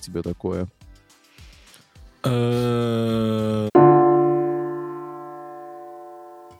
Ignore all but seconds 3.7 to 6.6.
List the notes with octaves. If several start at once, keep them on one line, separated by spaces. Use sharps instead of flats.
D3 F4